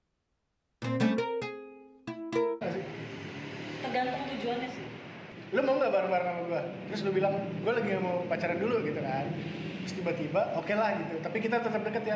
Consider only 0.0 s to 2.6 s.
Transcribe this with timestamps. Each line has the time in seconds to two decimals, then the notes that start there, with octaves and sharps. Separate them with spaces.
0.82 A#2 C4
1.00 G3 A3 C#4
1.18 A#4
1.42 G#4
2.07 E4
2.32 E4 A#4